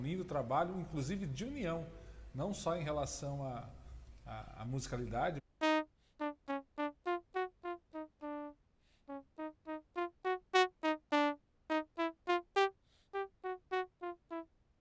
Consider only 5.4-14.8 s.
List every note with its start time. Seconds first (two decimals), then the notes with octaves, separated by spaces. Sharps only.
5.62 D#4
6.20 D4
6.48 C#4
6.78 D4
7.06 F4
7.35 F#4
7.64 F4
7.94 D#4
8.22 D4
9.08 C#4
9.38 D#4
9.67 D#4
9.96 F4
10.25 F#4
10.54 F#4
10.83 D#4
11.12 D4
11.70 D#4
11.98 E4
12.28 F4
12.56 G4
13.14 G4
13.44 F#4
13.72 F#4
14.02 F4
14.31 E4